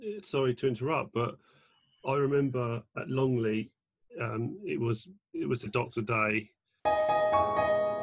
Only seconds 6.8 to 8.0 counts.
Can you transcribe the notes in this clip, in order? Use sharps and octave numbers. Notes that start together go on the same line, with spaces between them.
D#5 G#5
D#5 G#5
G#5 C#6
D#5 G#5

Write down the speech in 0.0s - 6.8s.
sorry to interrupt, but I remember at Longleat, um, it was it was a Doctor Day,